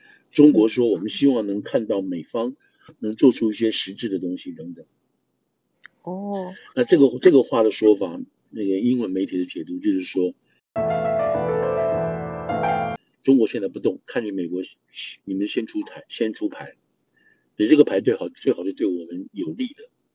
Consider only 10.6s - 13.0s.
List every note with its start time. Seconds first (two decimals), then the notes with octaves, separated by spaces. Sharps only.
10.76 E2 B2 A3 E5
10.90 F5
11.05 E5
11.19 D5
11.34 E2 B2 A3 B4
11.48 A4
11.63 C5
11.77 E5
11.92 E2 B2 A3
12.49 E2 B2 A3 F5
12.63 G5
12.68 F5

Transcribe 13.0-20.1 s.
中国现在不动，看你美国你们先出台，先出牌，你这个牌最好最好是对我们有利的，